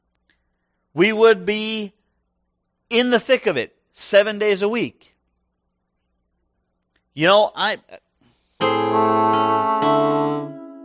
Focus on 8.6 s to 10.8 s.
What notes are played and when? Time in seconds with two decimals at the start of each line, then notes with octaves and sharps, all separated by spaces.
8.61 A2 C4 G#4 C5
8.92 A3
9.33 C#4
9.82 D3 E4